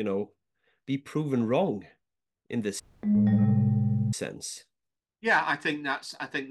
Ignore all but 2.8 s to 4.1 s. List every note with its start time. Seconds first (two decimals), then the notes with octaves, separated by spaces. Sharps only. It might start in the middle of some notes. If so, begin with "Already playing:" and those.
3.03 G#3
3.15 A2
3.27 G3
3.39 C3